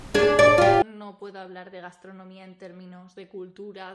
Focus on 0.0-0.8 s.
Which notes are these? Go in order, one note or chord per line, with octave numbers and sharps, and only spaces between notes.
D4 G#4
D5
F4 G4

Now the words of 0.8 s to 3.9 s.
no puedo hablar de gastronomía en términos de cultura,